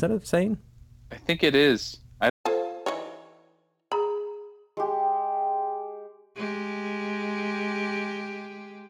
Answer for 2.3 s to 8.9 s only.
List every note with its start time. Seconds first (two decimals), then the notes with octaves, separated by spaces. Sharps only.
2.45 F4 A4 C5 F5 A5
2.86 E3 D#4 C#5
3.92 G#4 A#5 B5
4.77 G#3 G4
6.36 G#3 G4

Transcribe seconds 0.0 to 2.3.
that a saying? I think it is. I